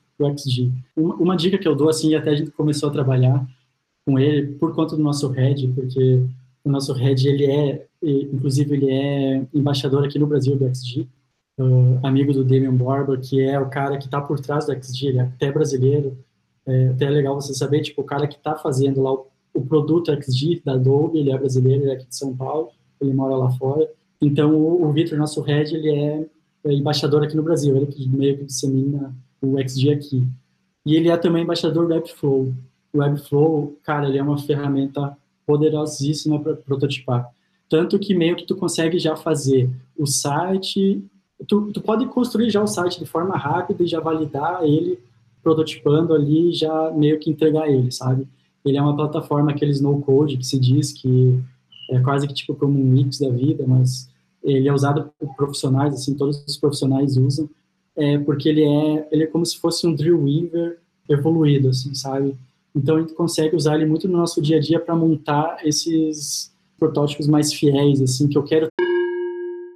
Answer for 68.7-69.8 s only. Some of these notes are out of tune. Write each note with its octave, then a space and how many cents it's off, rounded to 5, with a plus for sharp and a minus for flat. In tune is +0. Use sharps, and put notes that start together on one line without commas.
F4 +20